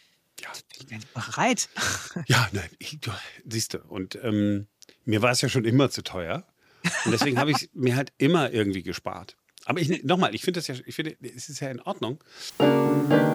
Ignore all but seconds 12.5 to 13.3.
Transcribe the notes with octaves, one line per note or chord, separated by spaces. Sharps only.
C#3 A#3 D4 F#4 A#4
D3
D#3 A#3 D4 G4 B4